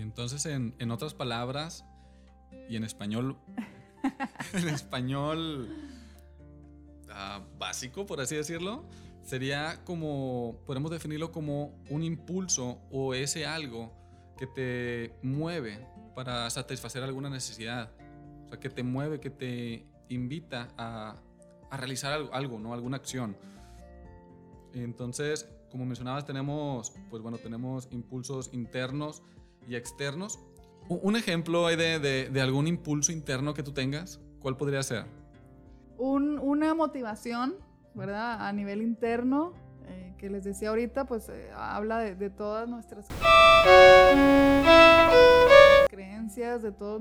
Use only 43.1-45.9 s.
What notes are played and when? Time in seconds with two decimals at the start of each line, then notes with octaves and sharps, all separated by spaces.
43.23 E5 D6
43.66 F#4 C#5
44.12 C#4
44.64 E4 E5
45.09 B4
45.48 C#5 D5